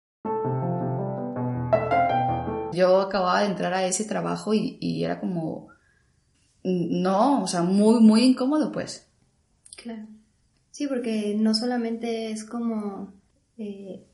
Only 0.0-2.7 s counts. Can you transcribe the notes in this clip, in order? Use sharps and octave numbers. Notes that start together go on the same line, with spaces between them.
A3 A4
C3
F3
C3
G3
B3
B2
E2
A3 E5
C4 F5
B2 G5
E2
A3